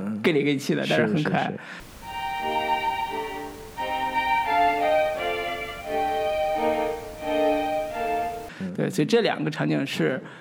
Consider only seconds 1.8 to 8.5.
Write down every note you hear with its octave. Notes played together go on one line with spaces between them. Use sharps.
G5 A#5
A#3 D#4 G4
A3 D4 G4
C4 D#4 G4 G5 A#5
G5 A#5
D4 A4 F5 A5
D#5 G5
C4 F4 A4 D5 F5
A3 D4 G4 D#5 G5
A#3 D#4 A4
A#3 D4 A4 D#5 G5
A#3 D#4 A4 F5 A5